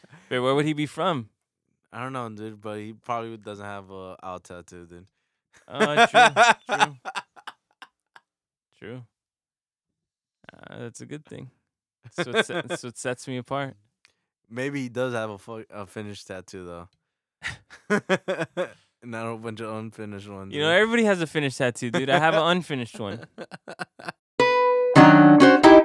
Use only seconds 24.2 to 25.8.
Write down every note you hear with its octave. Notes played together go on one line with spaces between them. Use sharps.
B4
D#3 F#3 C#4 D4 F#4
C#4 F#4 C5
D#4 E4 G4 G#4 D#5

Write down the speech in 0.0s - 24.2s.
But where would he be from? I don't know, dude, but he probably doesn't have a owl tattoo, dude. Oh, true, true, true. Uh, that's a good thing. That's what, se- that's what sets me apart. Maybe he does have a, fu- a finished tattoo though. Not a bunch of unfinished ones. You know, everybody has a finished tattoo, dude. I have an unfinished one.